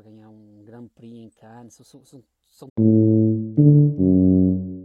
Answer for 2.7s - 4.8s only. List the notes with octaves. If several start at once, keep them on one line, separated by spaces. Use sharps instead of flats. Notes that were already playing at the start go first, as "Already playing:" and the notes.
A2
D3
F#2